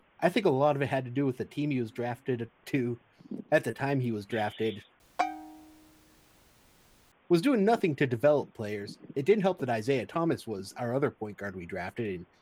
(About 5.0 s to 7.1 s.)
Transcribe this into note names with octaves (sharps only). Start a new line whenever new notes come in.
D#4 F#5 G5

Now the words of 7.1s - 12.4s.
was doing nothing to develop players it didn't help that isaiah thomas was our other point guard we drafted and